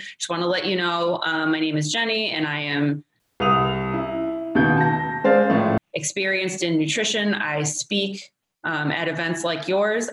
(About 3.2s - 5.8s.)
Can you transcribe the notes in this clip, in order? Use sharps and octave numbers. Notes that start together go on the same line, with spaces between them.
C2 D#6 F7
E4
D#2 B2 G6
A5 A#6
G#3 C5 D5 F5 A6
A2 F3 A3